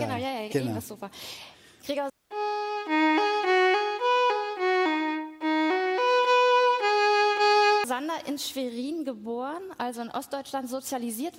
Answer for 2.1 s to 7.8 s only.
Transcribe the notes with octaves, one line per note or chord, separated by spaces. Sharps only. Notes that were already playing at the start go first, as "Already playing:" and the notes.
G#4
D#4
G#4
F#4
G#4
B4
G#4
F#4
D#4
D#4
F#4
B4
B4
G#4
G#4